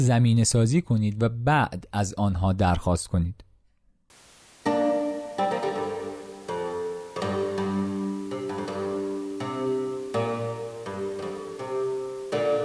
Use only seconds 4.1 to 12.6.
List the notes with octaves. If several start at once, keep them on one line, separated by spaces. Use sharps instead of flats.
A#3 D4
G3 C4
F3 A#3
D3 G3
G2
F2
F2
G2
G2
C3
G2
F2
G2
C3
A#2
G2
G2
F2
C3
A#2 D3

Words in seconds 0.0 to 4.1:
زمینه سازی کنید و بعد از آنها درخواست کنید.